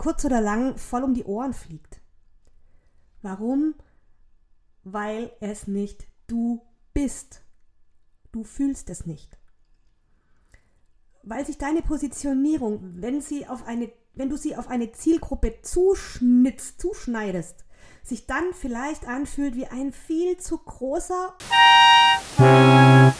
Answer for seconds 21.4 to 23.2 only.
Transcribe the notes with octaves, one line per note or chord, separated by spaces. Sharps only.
G5 A#5
C3 C#4 E4 G#5